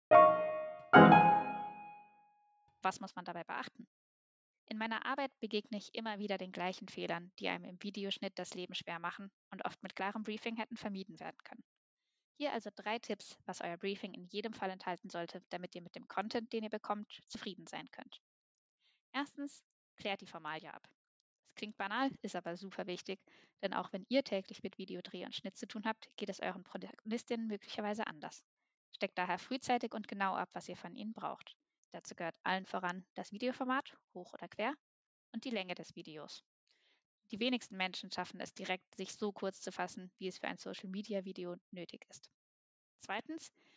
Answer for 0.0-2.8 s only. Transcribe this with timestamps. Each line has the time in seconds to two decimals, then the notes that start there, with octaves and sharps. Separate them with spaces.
0.11 D#5 F5 C#6
0.93 E3 G#3 C4 G#4 F#5 F6
1.12 G#5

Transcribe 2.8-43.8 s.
was muss man dabei beachten? In meiner Arbeit begegne ich immer wieder den gleichen Fehlern, die einem im Videoschnitt das Leben schwer machen und oft mit klarem Briefing hätten vermieden werden können. Hier also drei Tipps, was euer Briefing in jedem Fall enthalten sollte, damit ihr mit dem Content, den ihr bekommt, zufrieden sein könnt. Erstens, klärt die Formalie ab. Es klingt banal, ist aber super wichtig, denn auch wenn ihr täglich mit Videodreh und Schnitt zu tun habt, geht es euren Protagonistinnen möglicherweise anders. Steckt daher frühzeitig und genau ab, was ihr von ihnen braucht. Dazu gehört allen voran das Videoformat, hoch oder quer, und die Länge des Videos. Die wenigsten Menschen schaffen es direkt, sich so kurz zu fassen, wie es für ein Social-Media-Video nötig ist. Zweitens,